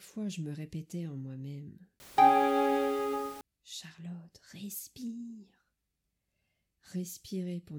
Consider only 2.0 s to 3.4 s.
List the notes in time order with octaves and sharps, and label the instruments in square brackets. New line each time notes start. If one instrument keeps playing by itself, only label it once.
[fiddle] C#4 [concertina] G#4 [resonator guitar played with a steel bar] G5 [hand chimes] G#5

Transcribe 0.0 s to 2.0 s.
fois, je me répétais en moi-même